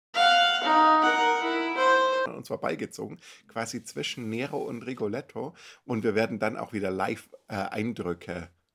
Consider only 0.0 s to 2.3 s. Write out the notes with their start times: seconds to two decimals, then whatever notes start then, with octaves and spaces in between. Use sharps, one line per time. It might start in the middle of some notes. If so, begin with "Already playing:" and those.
0.14 F5 F#5
0.63 D#4
1.02 A#4 F#5
1.42 E4
1.77 C5